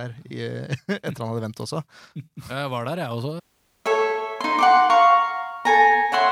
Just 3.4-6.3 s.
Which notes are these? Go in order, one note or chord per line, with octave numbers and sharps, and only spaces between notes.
A4 C#5 E5
D#4 C6
F#5 C6 D6
F5 A#5 C#6
A4 G#5 A#5
C#5 E5 F#5 C6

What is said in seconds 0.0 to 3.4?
der, i, etter han hadde vendt også. Jeg var der, jeg også.